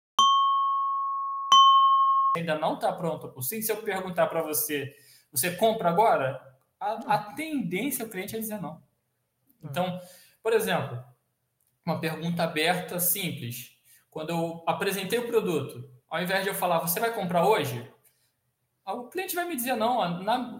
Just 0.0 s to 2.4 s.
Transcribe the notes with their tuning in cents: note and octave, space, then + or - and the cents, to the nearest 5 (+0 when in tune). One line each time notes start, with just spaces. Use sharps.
C#6 -20
C#6 -40